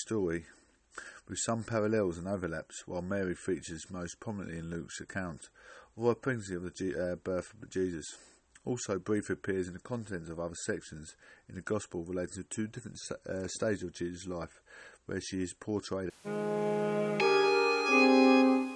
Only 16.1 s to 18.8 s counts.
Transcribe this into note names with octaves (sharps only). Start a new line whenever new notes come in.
D#3 F3 G#3
D4 G4 G#4 A#4 G#5
C4 D4 G#4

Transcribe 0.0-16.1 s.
story, with some parallels and overlaps, while Mary features most prominently in Luke's account of her pregnancy of the G- uh, birth of Jesus. Also, briefly appears in the contents of other sections in the Gospel relating to two different uh, stages of Jesus' life, where she is portrayed